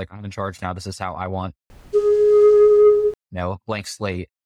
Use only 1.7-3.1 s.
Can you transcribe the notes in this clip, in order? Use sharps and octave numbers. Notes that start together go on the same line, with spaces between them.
G#4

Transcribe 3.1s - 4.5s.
you know, blank slate,